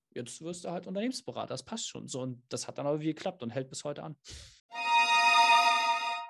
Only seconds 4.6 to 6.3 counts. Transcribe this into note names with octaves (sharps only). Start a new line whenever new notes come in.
F5 A#5 D#6